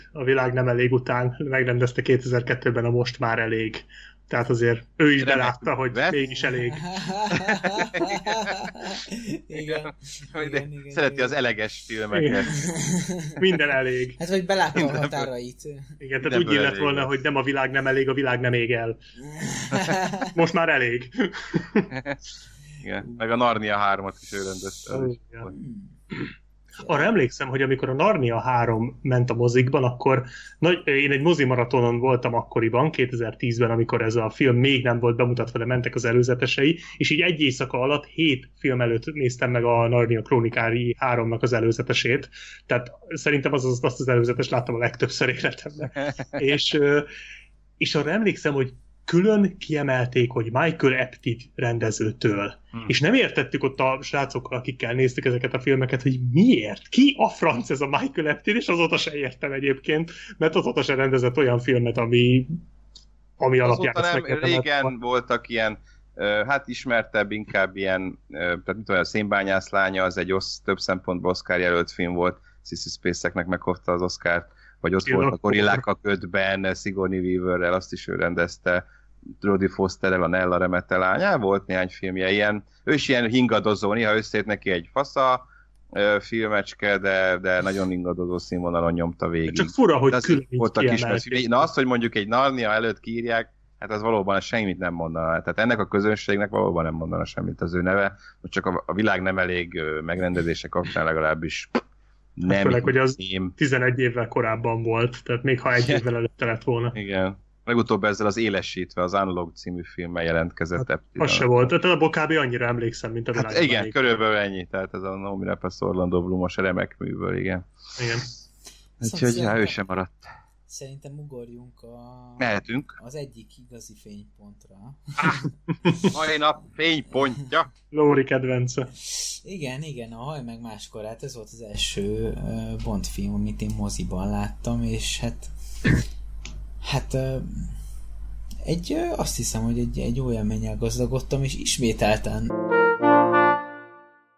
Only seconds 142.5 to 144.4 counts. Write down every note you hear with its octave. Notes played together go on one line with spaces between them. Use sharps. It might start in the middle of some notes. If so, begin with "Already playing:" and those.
Already playing: A2 F3
A#4
A#2 F3 D4
D4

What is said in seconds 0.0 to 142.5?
a világ nem elég után megrendezte 2002-ben a Most már elég tehát azért ő is Remek belátta, hogy vett? mégis elég. igen, igen, igen, Szereti igen. az eleges filmeket. Igen. Minden elég. Hát, vagy belátta a határait. Igen, tehát úgy illet volna, hogy nem a világ nem elég, a világ nem ég el. Most már elég. igen, meg a Narnia 3-at is ő rendezte. Oh, arra emlékszem, hogy amikor a Narnia 3 ment a mozikban, akkor nagy, én egy mozimaratonon voltam akkoriban, 2010-ben, amikor ez a film még nem volt bemutatva, de mentek az előzetesei, és így egy éjszaka alatt hét film előtt néztem meg a Narnia Krónikári 3-nak az előzetesét, tehát szerintem az, az, azt az előzetes láttam a legtöbbször életemben. és, és arra emlékszem, hogy külön kiemelték, hogy Michael Apted rendezőtől. Hmm. És nem értettük ott a srácokkal, akikkel néztük ezeket a filmeket, hogy miért? Ki a franc ez a Michael Apted, és azóta se értem egyébként, mert azóta se rendezett olyan filmet, ami, ami alapján nem, régen van. voltak ilyen hát ismertebb, inkább ilyen, tehát mit tudom, a Szénbányász lánya, az egy osz, több szempontból Oscar jelölt film volt, Sissy Spaceknek meghozta az Oscárt, vagy ott volt a Gorillák a ködben, Sigourney Weaverrel, azt is ő rendezte, Jodie Fosterrel, a Nella Remete lányá, volt néhány filmje ilyen, ő is ilyen hingadozó, néha összét neki egy fasza, filmecske, de, de nagyon ingadozó színvonalon nyomta végig. Csak fura, hogy külön voltak is, Na azt, hogy mondjuk egy Narnia előtt kírják, hát az valóban semmit nem mondana. Tehát ennek a közönségnek valóban nem mondana semmit az ő neve, csak a, a világ nem elég megrendezése kapcsán legalábbis nem. Hát főleg, hogy az én... 11 évvel korábban volt, tehát még ha egy évvel előtte lett volna. Igen. Legutóbb ezzel az Élesítve, az Analog című filmmel jelentkezett. Hát, az se volt, tehát a kb. annyira emlékszem, mint a Hát igen, elég. körülbelül ennyi, tehát ez a Naomi Rapace Orlando Bloomos remek műből, igen. Igen. Úgyhogy hát, ő sem maradt. Szerintem ugorjunk a... Mehetünk. Az egyik igazi fénypontra. Mai nap fénypontja. Lóri kedvence. Igen, igen, a Haj meg máskor, hát ez volt az első Bond film, amit én moziban láttam, és hát hát egy, azt hiszem, hogy egy, egy olyan mennyel gazdagodtam, és ismételten